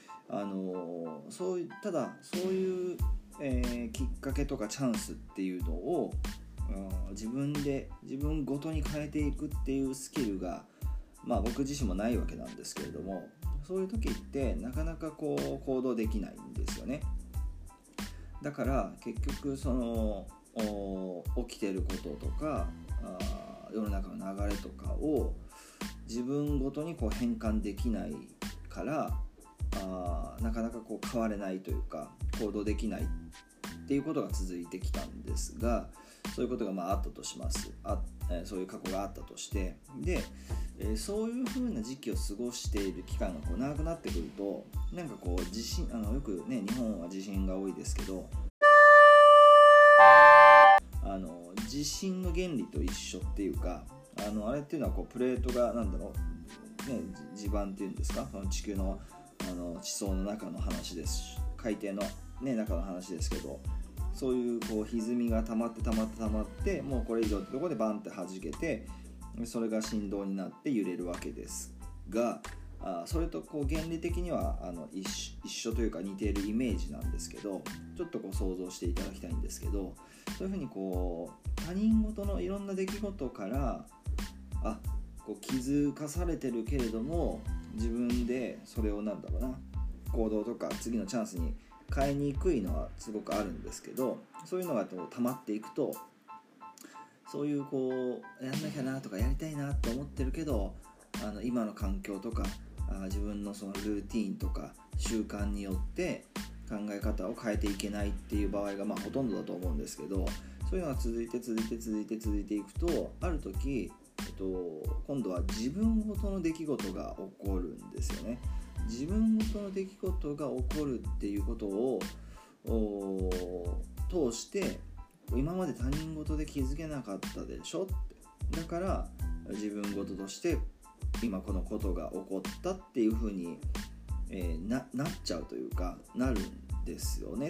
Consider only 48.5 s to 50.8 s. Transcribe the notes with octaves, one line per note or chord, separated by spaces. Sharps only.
D5
G5 A5 C6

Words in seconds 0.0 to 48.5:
あのそういただそういう、えー、きっかけとかチャンスっていうのを、うん、自分で自分ごとに変えていくっていうスキルが、まあ、僕自身もないわけなんですけれどもそういう時ってなかなかこう行動できないんですよね。だから結局その起きてることとかあ世の中の流れとかを自分ごとにこう変換できないからあなかなかこう変われないというか行動できないっていうことが続いてきたんですがそういうことがまああったとします。あ、えー、そういう過去があったとして。で、えー、そういうふうな時期を過ごしている期間がこう長くなってくるとなんかこう地震あのよくね日本は地震が多いですけど